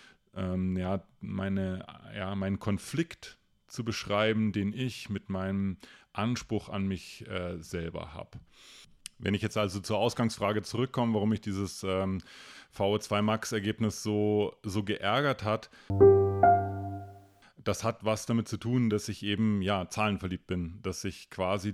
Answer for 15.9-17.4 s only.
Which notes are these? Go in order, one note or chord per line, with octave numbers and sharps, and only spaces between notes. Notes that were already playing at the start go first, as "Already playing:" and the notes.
Already playing: G2
G4
F5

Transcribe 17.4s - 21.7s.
das hat was damit zu tun, dass ich eben ja zahlenverliebt bin, dass ich quasi